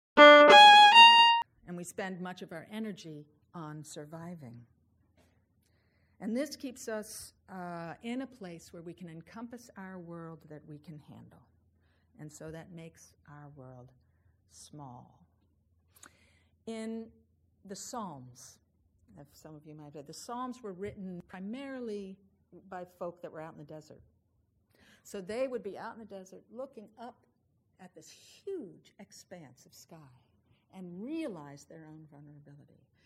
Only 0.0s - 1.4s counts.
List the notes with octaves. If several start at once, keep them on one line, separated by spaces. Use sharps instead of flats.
D4
G#5
A#5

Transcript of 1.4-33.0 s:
and we spend much of our energy on surviving. And this keeps us uh, in a place where we can encompass our world that we can handle. And so that makes our world small in the Psalms. If some of you might have read, the Psalms were written primarily by folk that were out in the desert. So they would be out in the desert looking up at this huge expanse of sky and realize their own vulnerability.